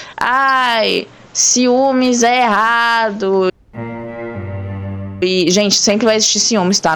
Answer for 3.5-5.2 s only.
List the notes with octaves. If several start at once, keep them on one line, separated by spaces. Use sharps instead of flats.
A#2
A#2
G2